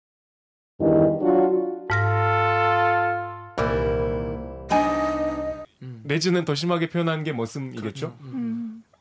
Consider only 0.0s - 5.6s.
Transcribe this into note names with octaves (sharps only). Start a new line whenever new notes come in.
E2 G2 D#3 E3 E4 D#5
F#3 D4 F4 F#4
G#2 F4 A4 F6 A#6
C2 A#2 D#3 E3 G3 E4
B3 D4 D#4 D#5 G#5 B5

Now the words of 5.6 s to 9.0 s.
음. 내지는 더 심하게 표현하는 게 머슴이겠죠. 음.